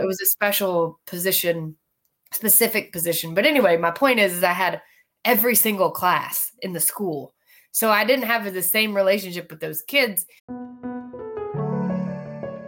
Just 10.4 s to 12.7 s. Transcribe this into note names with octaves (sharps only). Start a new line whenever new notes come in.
B3
B3
B4
A4
G#4
D3 F#3 A3 A4
B4
C#5
D5
D5
C#5